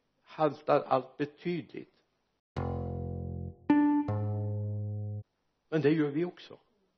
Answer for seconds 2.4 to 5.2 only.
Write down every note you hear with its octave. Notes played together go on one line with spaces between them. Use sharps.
F1
D4
G#2